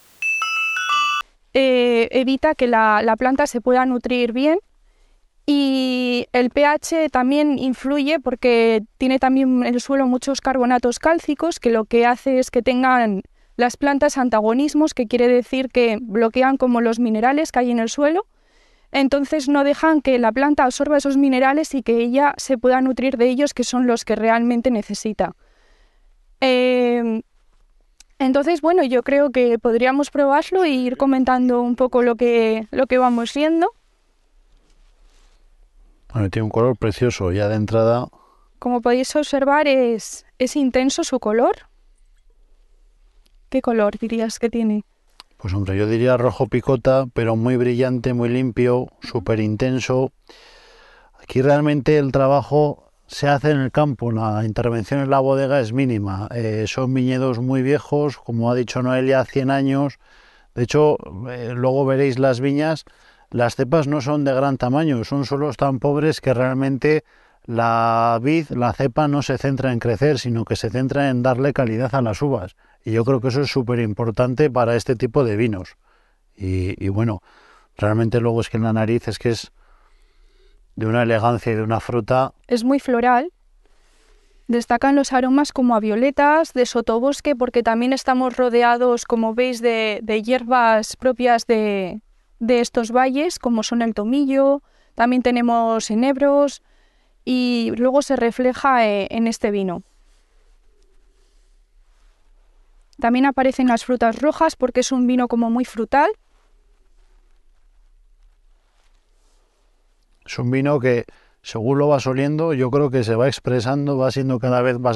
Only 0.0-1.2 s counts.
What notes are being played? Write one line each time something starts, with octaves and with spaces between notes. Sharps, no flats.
E7
E6
E6
F#6
D6 F#7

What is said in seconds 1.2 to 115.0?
eh, evita que la, planta se pueda nutrir bien y el pH también influye porque tiene también el suelo muchos carbonatos cálcicos que lo que hace es que tengan las plantas antagonismos, que quiere decir que bloquean como los minerales que hay en el suelo entonces no dejan que la planta absorba esos minerales y que ella se pueda nutrir de ellos, que son los que realmente necesita. Em, entonces, bueno, yo creo que podríamos probarlo e ir comentando un poco lo que, lo que vamos viendo. Bueno, tiene un color precioso ya de entrada. Como podéis observar, es, es intenso su color. ¿Qué color dirías que tiene? Pues hombre, yo diría rojo picota, pero muy brillante, muy limpio, súper intenso. Aquí realmente el trabajo se hace en el campo, la intervención en la bodega es mínima. Eh, son viñedos muy viejos, como ha dicho Noelia, 100 años. De hecho, eh, luego veréis las viñas, las cepas no son de gran tamaño, son solo tan pobres que realmente la vid, la cepa no se centra en crecer, sino que se centra en darle calidad a las uvas. Y yo creo que eso es súper importante para este tipo de vinos. Y, bueno, realmente luego es que en la nariz es que es de una elegancia y de una fruta. Es muy floral. Destacan los aromas como a violetas, de sotobosque, porque también estamos rodeados, como veis, de, de hierbas propias de, de estos valles, como son el tomillo, también tenemos enebros, y luego se refleja eh, en este vino. También aparecen las frutas rojas porque es un vino como muy frutal. Es un vino que, según lo vas oliendo, yo creo que se va expresando, va siendo cada vez más